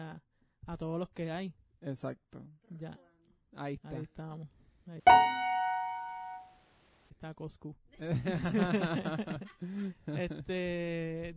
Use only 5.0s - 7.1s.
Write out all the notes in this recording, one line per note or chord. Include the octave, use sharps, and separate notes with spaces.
F#5 A#5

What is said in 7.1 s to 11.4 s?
está Coscu. este